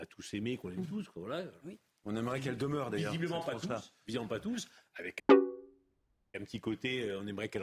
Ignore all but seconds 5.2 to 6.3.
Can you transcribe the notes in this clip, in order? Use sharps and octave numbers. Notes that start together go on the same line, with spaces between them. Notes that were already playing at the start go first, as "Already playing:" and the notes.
C#4 F#4 G4 B4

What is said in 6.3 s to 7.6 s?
un petit côté, euh, on aimerait qu'elle